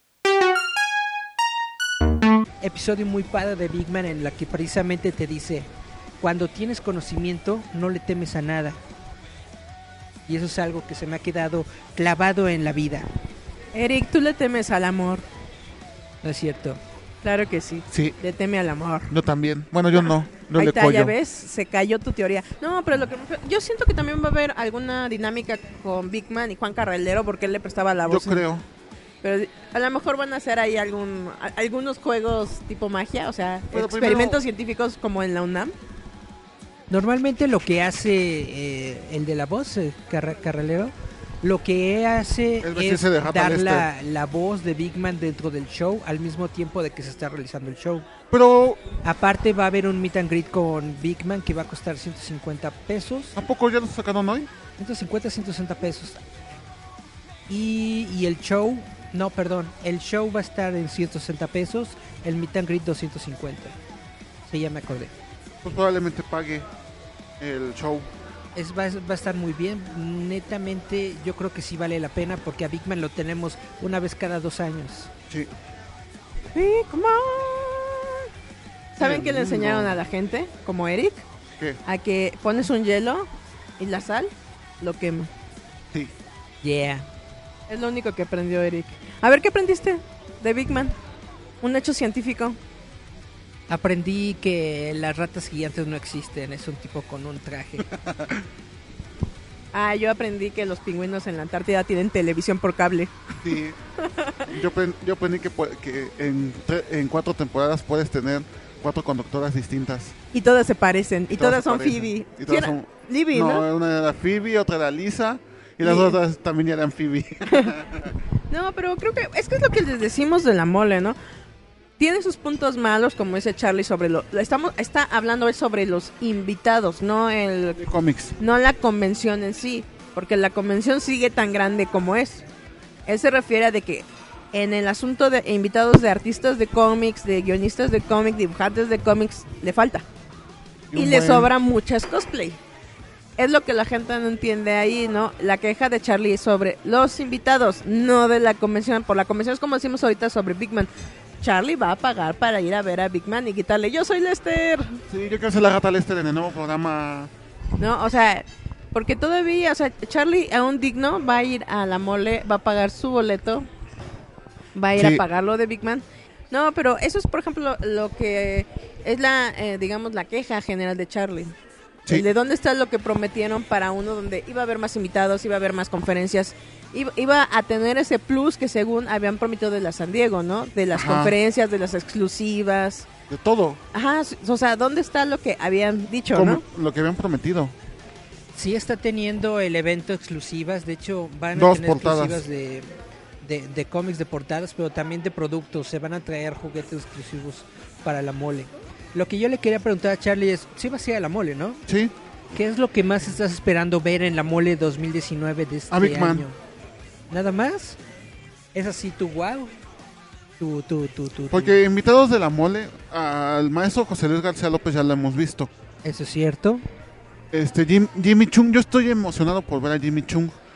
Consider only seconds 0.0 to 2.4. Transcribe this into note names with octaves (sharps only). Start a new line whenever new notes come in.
G4
F#4
F6
G#5
A#5
F#6
D#2
A3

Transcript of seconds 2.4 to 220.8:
episodio muy padre de Big Man en la que precisamente te dice, cuando tienes conocimiento no le temes a nada. Y eso es algo que se me ha quedado clavado en la vida, Eric, tú le temes al amor. ¿no es cierto? Claro que sí. Sí, Le teme al amor. yo también. Bueno, yo no. Yo Ahí le está, ya ves, se cayó tu teoría. No, pero lo que yo siento que también va a haber alguna dinámica con Big Man y Juan Carrelero porque él le prestaba la Yo voz. creo. Pero a lo mejor van a hacer ahí algún a- algunos juegos tipo magia, o sea, Pero experimentos primero- científicos como en la UNAM. Normalmente lo que hace eh, el de la voz, el carra- carralero, lo que hace Es de dar Lester. la, la voz de Big Man dentro del show al mismo tiempo de que se está realizando el show. Pero, Aparte va a haber un meet and greet con Big Man que va a costar 150 pesos. ¿a poco ya lo sacaron hoy? 150, 160 pesos. Y, y el show, no, perdón, el show va a estar en 160 pesos, el meet and greet 250. Sí, ya me acordé. Pues probablemente pague el show. Es, va, va a estar muy bien. Netamente, yo creo que sí vale la pena porque a Big Man lo tenemos una vez cada dos años. Sí. Big Man. ¿Saben qué le enseñaron a la gente, como Eric? ¿Qué? A que pones un hielo y la sal lo quema. Sí. Yeah. Es lo único que aprendió Eric. A ver, ¿qué aprendiste de Big Man? Un hecho científico. Aprendí que las ratas gigantes no existen, es un tipo con un traje. Ah, yo aprendí que los pingüinos en la Antártida tienen televisión por cable. Sí. Yo, apren- yo aprendí que, que en, tre- en cuatro temporadas puedes tener cuatro conductoras distintas. Y todas se parecen. Y, todas, son parecen. Phoebe. Y todas son- Libby, ¿no? no, una era Phoebe, otra era Lisa. Y las Y- otras también eran Phoebe. No, pero creo que es que es lo que les decimos de la mole, ¿no? Tiene sus puntos malos, como dice Charlie, sobre lo... Estamos, está hablando sobre los invitados, no el cómics. no la convención en sí, porque la convención sigue tan grande como es. Él se refiere a de que en el asunto de invitados de artistas de cómics, de guionistas de cómics, dibujantes de cómics, le falta. Y Y le sobran muchas cosplay. Es lo que la gente no entiende ahí, ¿no? La queja de Charlie sobre los invitados, no de la convención. Por la convención es como decimos ahorita sobre Big Man. Charlie va a pagar para ir a ver a Big Man y quitarle, yo soy Lester. Sí, yo quiero ser la gata Lester en el nuevo programa. No, o sea, porque todavía, o sea, Charlie aún digno va a ir a la mole, va a pagar su boleto, va a ir Sí. a pagar lo de Big Man. No, pero eso es, por ejemplo, lo que es la, eh, digamos, la queja general de Charlie. Sí. El de dónde está lo que prometieron para uno donde iba a haber más invitados, iba a haber más conferencias, iba, iba a tener ese plus que según habían prometido de la San Diego, ¿no? De las Ajá. conferencias, de las exclusivas. De todo. Ajá, o sea, ¿dónde está lo que habían dicho, como no? lo que habían prometido. Sí está teniendo el evento exclusivas, de hecho van a Dos tener portadas. exclusivas de, de, de cómics de portadas, pero también de productos, se van a traer juguetes exclusivos para la mole. Lo que yo le quería preguntar a Charlie es, sí va a ser la mole, ¿no? Sí. ¿Qué es lo que más estás esperando ver en la mole 2019 de este A Big año? Man. ¿Nada más? ¿Es así tu wow? Tu, tu, tu, tu, tu- Porque invitados de la mole, al maestro José Luis García López ya lo hemos visto. ¿Eso es cierto? Este Jim- Jimmy Chung, yo estoy emocionado por ver a Jimmy Chung,